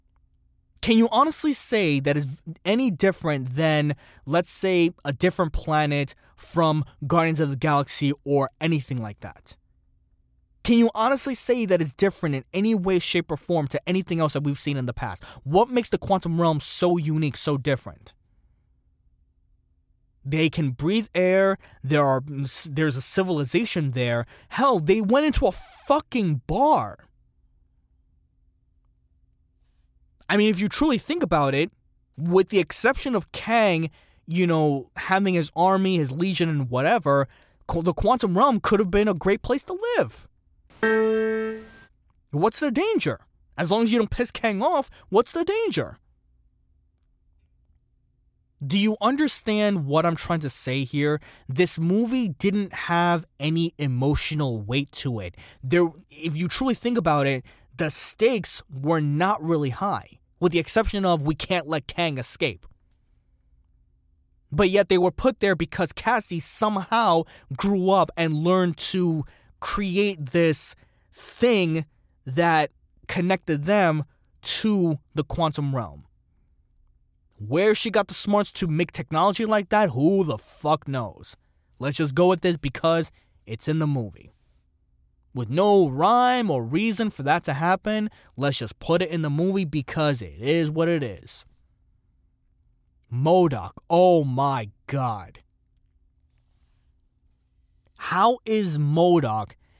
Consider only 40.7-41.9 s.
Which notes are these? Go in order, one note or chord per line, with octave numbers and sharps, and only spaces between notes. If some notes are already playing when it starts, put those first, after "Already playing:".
A3 A4 G6 A#6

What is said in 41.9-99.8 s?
What's the danger? As long as you don't piss Kang off, what's the danger? Do you understand what I'm trying to say here? This movie didn't have any emotional weight to it. There if you truly think about it, the stakes were not really high with the exception of we can't let Kang escape. But yet they were put there because Cassie somehow grew up and learned to create this thing that connected them to the quantum realm. Where she got the smarts to make technology like that, who the fuck knows? Let's just go with this because it's in the movie with no rhyme or reason for that to happen. Let's just put it in the movie because it is what it is. MODOK, oh my god. How is MODOK